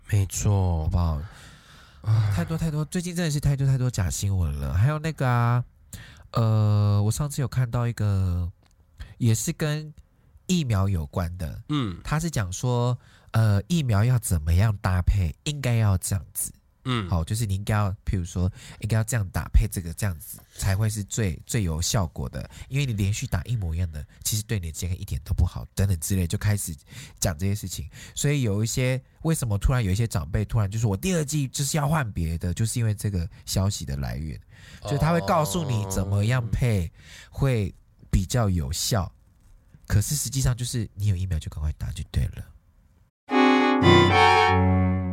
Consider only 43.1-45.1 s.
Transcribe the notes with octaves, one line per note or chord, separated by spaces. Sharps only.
C4 D4 F#4 G#4
F#2 B2 D#3 F4 B5 A6
F#4 A4 G5 G#5 A#5
F#2